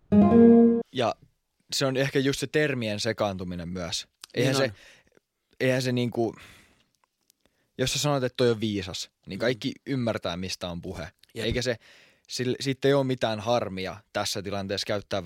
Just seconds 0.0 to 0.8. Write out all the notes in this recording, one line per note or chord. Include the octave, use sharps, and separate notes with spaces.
G#3
F4
A#3